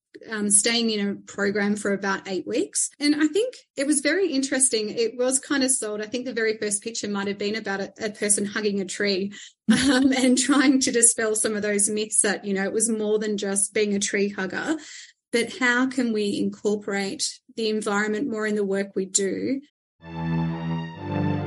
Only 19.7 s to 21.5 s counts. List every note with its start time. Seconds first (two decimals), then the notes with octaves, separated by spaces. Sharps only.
19.99 E2 E3 A5
20.45 A#5
20.92 G2 D3 F3 A5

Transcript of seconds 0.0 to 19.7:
um, staying in a program for about eight weeks. And I think it was very interesting. It was kind of sold. I think the very first picture might have been about a, a person hugging a tree um, and trying to dispel some of those myths that, you know, it was more than just being a tree hugger. But how can we incorporate the environment more in the work we do?